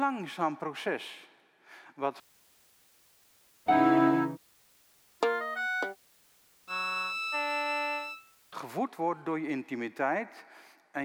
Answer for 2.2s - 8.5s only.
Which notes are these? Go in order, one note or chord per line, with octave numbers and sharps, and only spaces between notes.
C#3 E3 D#4 E4 F#5
A#3 F4
D#5
F#5
G3
F#3 E6
D4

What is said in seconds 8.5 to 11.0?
gevoed wordt door je intimiteit en